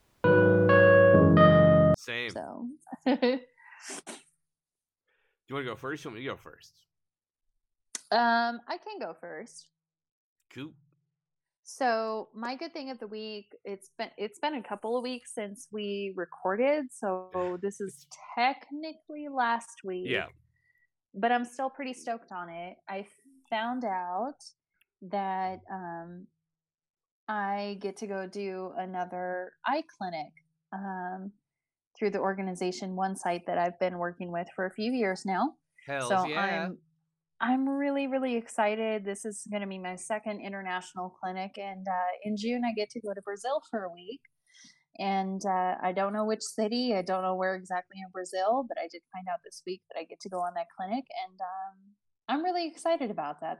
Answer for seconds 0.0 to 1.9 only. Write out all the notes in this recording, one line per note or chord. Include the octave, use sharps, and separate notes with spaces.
G#2 D#3 F#3 B4
C#5
F#2 C#3 E3 G#3
D#5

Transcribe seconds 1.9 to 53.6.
Same. So, Do you want to go first? You want me to go first? um, I can go first. Cool. So my good thing of the week, it's been it's been a couple of weeks since we recorded, so this is technically last week. Yeah. But I'm still pretty stoked on it. I found out that um I get to go do another eye clinic um through the organization OneSight that I've been working with for a few years now Hells so yeah. I'm I'm really really excited. This is going to be my second international clinic, and uh, in June I get to go to Brazil for a week. And uh, I don't know which city. I don't know where exactly in Brazil, but I did find out this week that I get to go on that clinic, and um, I'm really excited about that.